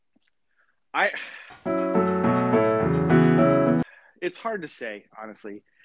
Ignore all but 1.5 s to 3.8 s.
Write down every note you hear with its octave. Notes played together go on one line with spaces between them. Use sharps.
F#3 C#4 E4
F#2 F#3 A3 F#4 A4
B2 F#3 A3
A2 A3 E4 A4 C#5
E2 C#3 F#3
C#3 E3 B3 F#4
C#3 F#3 C#4 E4 C#5
E3 B3